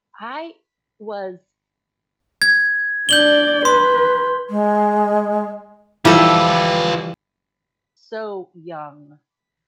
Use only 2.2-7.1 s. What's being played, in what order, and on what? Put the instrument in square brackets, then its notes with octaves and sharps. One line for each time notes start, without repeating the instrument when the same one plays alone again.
[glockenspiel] G#6
[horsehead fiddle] D4 D5 [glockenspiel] G6 F#7 G7
[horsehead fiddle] B4 [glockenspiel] C6
[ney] G#3
[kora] E3 F3 [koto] G3 A4 [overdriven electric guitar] F4 B4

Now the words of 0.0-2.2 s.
I was